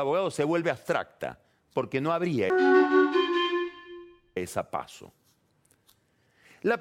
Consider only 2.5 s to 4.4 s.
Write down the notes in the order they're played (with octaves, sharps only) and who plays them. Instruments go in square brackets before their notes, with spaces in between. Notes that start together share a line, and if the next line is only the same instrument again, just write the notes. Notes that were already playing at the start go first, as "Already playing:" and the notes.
Already playing: [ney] F#4
[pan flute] C#4
D4
D4
F4
F4